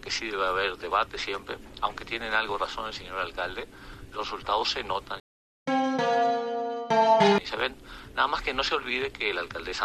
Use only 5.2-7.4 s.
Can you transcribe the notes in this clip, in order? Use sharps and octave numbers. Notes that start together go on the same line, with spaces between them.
C4
A#3
A3
G3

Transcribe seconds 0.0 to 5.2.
que sí debe haber debate siempre, aunque tienen algo razón el señor alcalde. Los resultados se notan